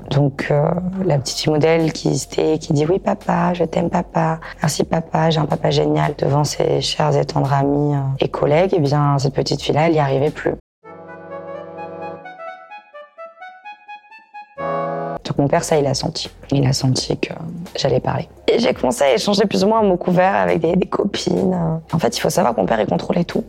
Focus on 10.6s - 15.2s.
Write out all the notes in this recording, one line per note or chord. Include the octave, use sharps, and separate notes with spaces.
F#2 E3 A4
B4
C#5
C#5
D5
G#5
G#5
F#5
E5
F#5
G#5
D5
E5
F#5
G#5
G#5
A5
G#5
E2 C#3 E3 C#5